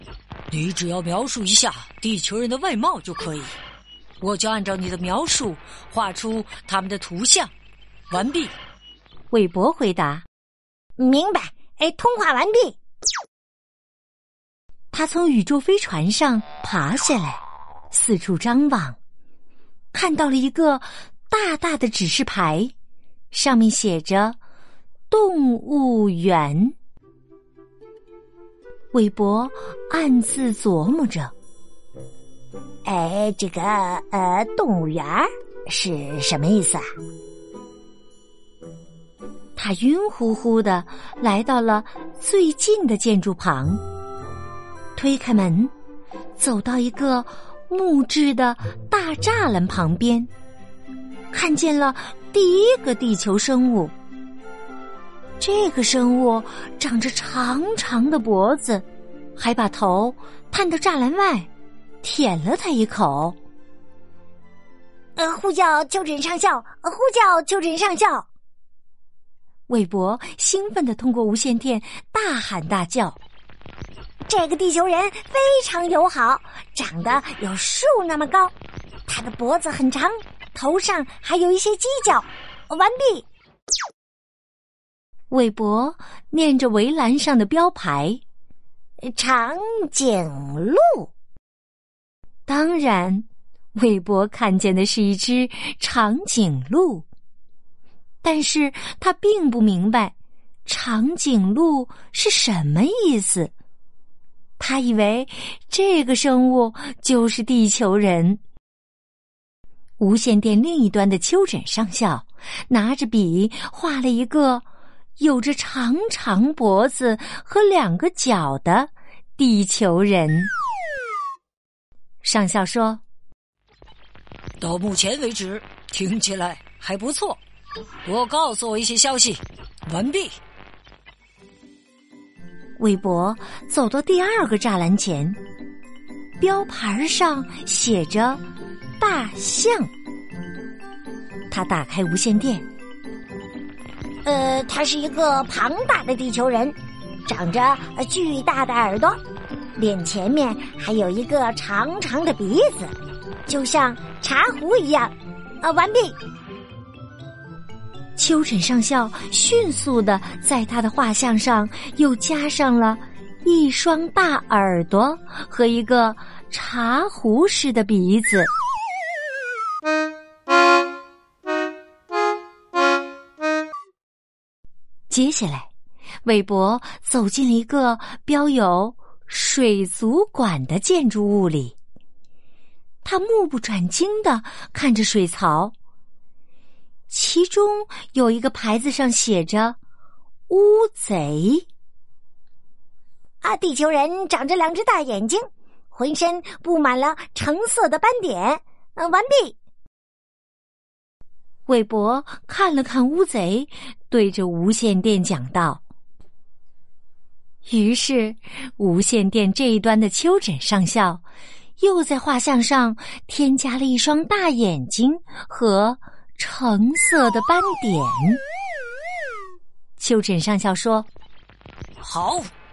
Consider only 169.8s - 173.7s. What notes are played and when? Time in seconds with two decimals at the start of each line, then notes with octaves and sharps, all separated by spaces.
169.85 D#4
170.49 C#4 F4
171.46 D#4 F#4
172.12 F4 G#4
172.75 C#4 F4
173.40 D#4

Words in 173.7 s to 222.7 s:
接下来。韦伯走进了一个标有“水族馆”的建筑物里，他目不转睛的看着水槽，其中有一个牌子上写着“乌贼”。啊，地球人长着两只大眼睛，浑身布满了橙色的斑点。嗯，完毕。韦伯看了看乌贼，对着无线电讲道。于是，无线电这一端的丘疹上校又在画像上添加了一双大眼睛和橙色的斑点。丘疹上校说：“好，